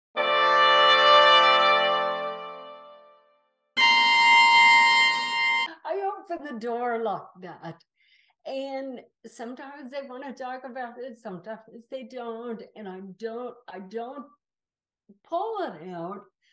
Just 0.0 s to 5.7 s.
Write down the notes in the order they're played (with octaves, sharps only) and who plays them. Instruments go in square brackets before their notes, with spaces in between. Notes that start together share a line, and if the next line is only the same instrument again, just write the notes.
[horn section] F3 A3 C4 D5
[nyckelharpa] A#5 C6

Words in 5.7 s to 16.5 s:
I open the door like that. And sometimes they want to talk about it, sometimes they don't. And I don't, I don't pull it out,